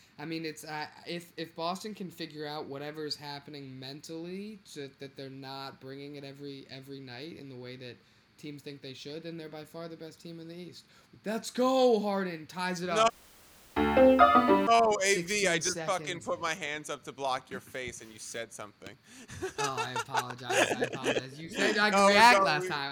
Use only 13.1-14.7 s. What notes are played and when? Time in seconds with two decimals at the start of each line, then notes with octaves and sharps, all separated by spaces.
13.76 D2
13.97 C4
14.19 D5 F5 D#6
14.35 B3
14.48 G3 D4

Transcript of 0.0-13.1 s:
I mean, it's uh, if, if Boston can figure out whatever is happening mentally, so that they're not bringing it every every night in the way that teams think they should, and they're by far the best team in the East. Let's go, Harden ties it up.